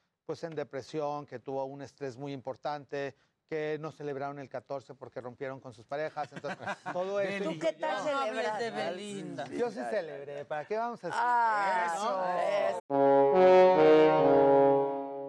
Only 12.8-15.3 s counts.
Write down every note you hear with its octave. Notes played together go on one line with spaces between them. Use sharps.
C#3
F#3
D#3
C#3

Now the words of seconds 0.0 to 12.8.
pues en depresión, que tuvo un estrés muy importante, que no celebraron el 14 porque rompieron con sus parejas. Entonces, todo eso. ¿Tú qué tal celebras? de Belinda. Yo sí celebré. ¿Para qué vamos a decir? Ah, eso?